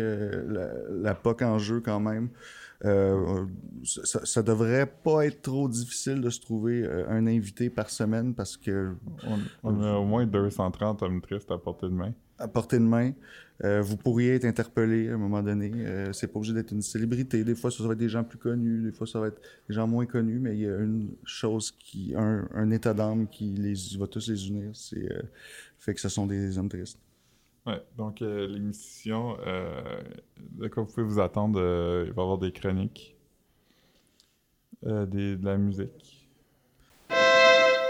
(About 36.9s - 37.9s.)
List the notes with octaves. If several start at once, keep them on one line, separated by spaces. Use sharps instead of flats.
C5 E5